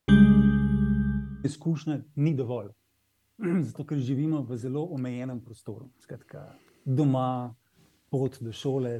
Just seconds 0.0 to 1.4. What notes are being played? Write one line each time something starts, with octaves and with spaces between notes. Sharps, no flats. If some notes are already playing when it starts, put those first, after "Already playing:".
C2 C#3 G3 G#3 G6